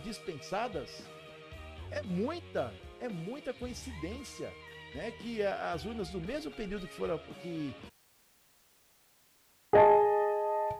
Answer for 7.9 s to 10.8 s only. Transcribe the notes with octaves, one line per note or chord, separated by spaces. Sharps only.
G#4 D#5 A5